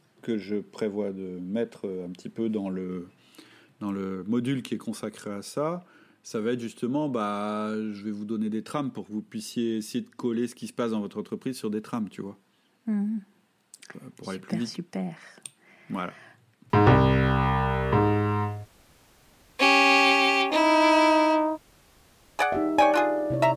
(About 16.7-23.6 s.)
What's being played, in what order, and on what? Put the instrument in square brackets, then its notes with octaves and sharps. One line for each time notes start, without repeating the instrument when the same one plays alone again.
[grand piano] G#2
C2
G#2
[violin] C#4 G4
[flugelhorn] D#4 [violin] E4
[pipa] G#4 D5 F#5
[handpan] D#4 G4 E5
[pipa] C#5 G5 G#5 [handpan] D5
[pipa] D4 F4 G#4
[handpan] C3 E4 C#5
[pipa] E5 A#5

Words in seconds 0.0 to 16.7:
que je prévois de mettre un petit peu dans le, dans le module qui est consacré à ça, ça va être justement, bah, je vais vous donner des trames pour que vous puissiez essayer de coller ce qui se passe dans votre entreprise sur des trames, tu vois. Pour aller super, plus vite. Super. Voilà.